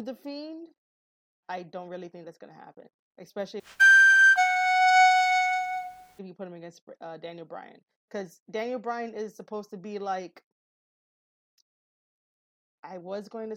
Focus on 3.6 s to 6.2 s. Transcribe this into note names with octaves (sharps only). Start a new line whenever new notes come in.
G6
F#5